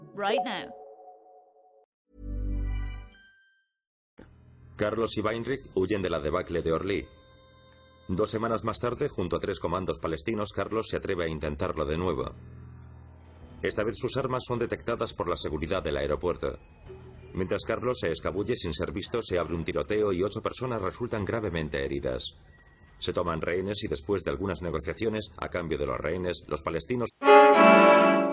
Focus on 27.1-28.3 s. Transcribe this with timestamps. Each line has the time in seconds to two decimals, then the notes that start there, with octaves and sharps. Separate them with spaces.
27.23 C#4 D4 G#4
27.54 F3 G3 A3 C#4 D4 E4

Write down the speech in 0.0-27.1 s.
right now. Carlos y Weinrich huyen de la debacle de Orly. Dos semanas más tarde, junto a tres comandos palestinos, Carlos se atreve a intentarlo de nuevo. Esta vez sus armas son detectadas por la seguridad del aeropuerto. Mientras Carlos se escabulle sin ser visto, se abre un tiroteo y ocho personas resultan gravemente heridas. Se toman rehenes y después de algunas negociaciones, a cambio de los rehenes, los palestinos